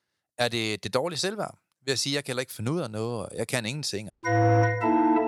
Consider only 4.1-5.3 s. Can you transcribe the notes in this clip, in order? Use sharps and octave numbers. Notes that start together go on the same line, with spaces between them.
A2 E4 B4 F5 A#6
A#3 D#4 E4 A4 E5 A5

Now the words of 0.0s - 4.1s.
Er det det dårlige selvværd? Ved at sige, jeg kan heller ikke finde ud af noget, og jeg kan ingenting,